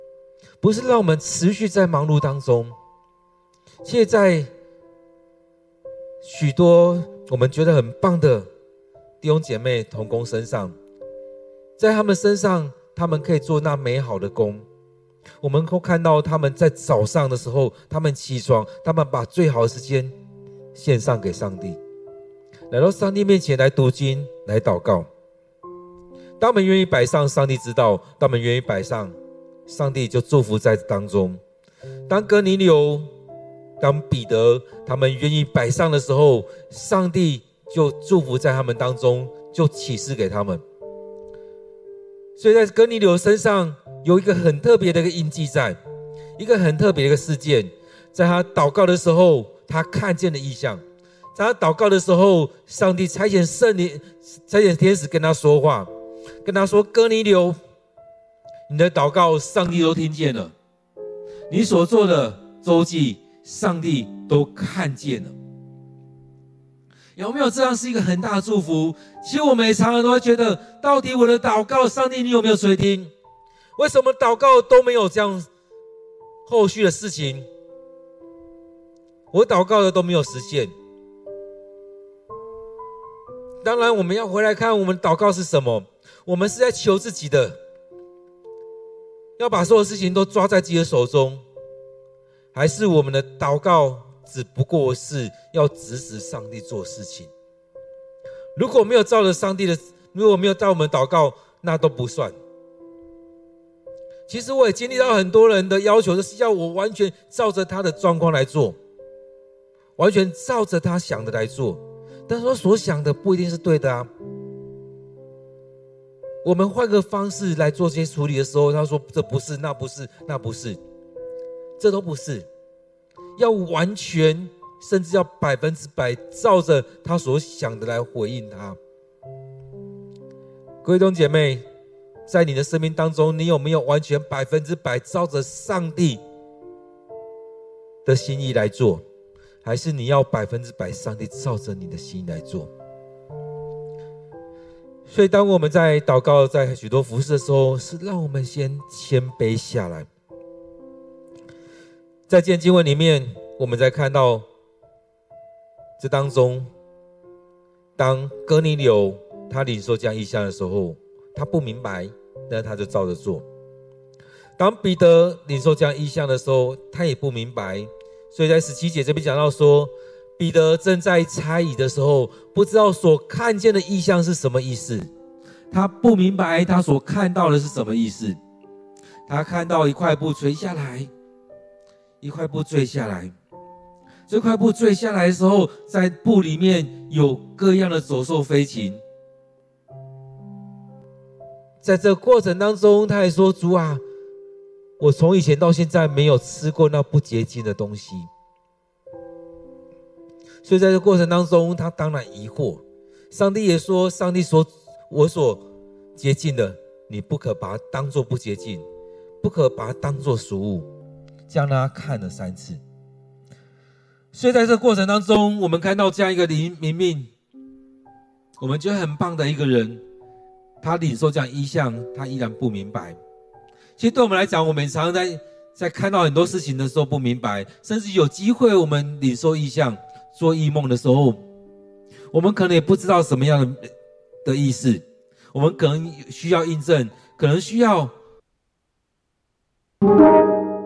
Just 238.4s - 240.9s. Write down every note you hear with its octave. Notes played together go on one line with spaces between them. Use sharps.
G3
G#4
G3
D#4
G#4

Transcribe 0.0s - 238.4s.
不是让我们持续在忙碌当中，却在许多我们觉得很棒的弟兄姐妹同工身上，在他们身上，他们可以做那美好的工。我们会看到他们在早上的时候，他们起床，他们把最好的时间献上给上帝，来到上帝面前来读经、来祷告。当我们愿意摆上，上帝知道；当我们愿意摆上，上帝就祝福在当中。当哥尼流、当彼得他们愿意摆上的时候，上帝就祝福在他们当中，就启示给他们。所以在哥尼流身上。有一个很特别的一个印记在，一个很特别的一个事件，在他祷告的时候，他看见了异象。在他祷告的时候，上帝差遣圣灵、差遣天使跟他说话，跟他说：“哥尼流，你的祷告，上帝都听见了；你所做的周记，上帝都看见了。”有没有这样是一个很大的祝福？其实我们也常常都会觉得，到底我的祷告，上帝你有没有垂听？为什么祷告都没有这样后续的事情？我祷告的都没有实现。当然，我们要回来看我们祷告是什么。我们是在求自己的，要把所有事情都抓在自己的手中，还是我们的祷告只不过是要指使上帝做事情？如果没有照着上帝的，如果没有照我们祷告，那都不算。其实我也经历到很多人的要求，就是要我完全照着他的状况来做，完全照着他想的来做。但是我所想的不一定是对的啊。我们换个方式来做这些处理的时候，他说这不是，那不是，那不是，这都不是。要完全，甚至要百分之百照着他所想的来回应他。各位弟兄姐妹。在你的生命当中，你有没有完全百分之百照着上帝的心意来做，还是你要百分之百上帝照着你的心意来做？所以，当我们在祷告、在许多服事的时候，是让我们先谦卑下来。在这经文里面，我们在看到这当中，当哥尼流他领受这样异象的时候。他不明白，但他就照着做。当彼得领受这样异象的时候，他也不明白。所以在十七节这边讲到说，彼得正在猜疑的时候，不知道所看见的异象是什么意思。他不明白他所看到的是什么意思。他看到一块布垂下来，一块布坠下来。这块布坠下来的时候，在布里面有各样的走兽飞禽。在这过程当中，他还说：“主啊，我从以前到现在没有吃过那不洁净的东西。”所以在这过程当中，他当然疑惑。上帝也说：“上帝所，我所洁净的，你不可把它当做不洁净，不可把它当做食物。”这样让他看了三次。所以在这过程当中，我们看到这样一个林明明，我们觉得很棒的一个人。他领受这样意象，他依然不明白。其实对我们来讲，我们常常在在看到很多事情的时候不明白，甚至有机会我们领受意象、做异梦的时候，我们可能也不知道什么样的的意思，我们可能需要印证，可能需要